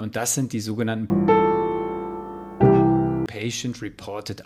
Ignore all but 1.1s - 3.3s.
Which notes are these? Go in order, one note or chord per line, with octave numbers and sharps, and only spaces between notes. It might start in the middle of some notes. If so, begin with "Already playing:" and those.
Already playing: A1 G2 F3
A4
C2 C3 E3 G4